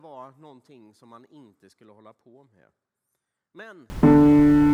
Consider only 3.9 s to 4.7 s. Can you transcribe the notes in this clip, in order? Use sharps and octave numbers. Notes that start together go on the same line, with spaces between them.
D3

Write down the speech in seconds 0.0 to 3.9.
var någonting som man inte skulle hålla på med. Men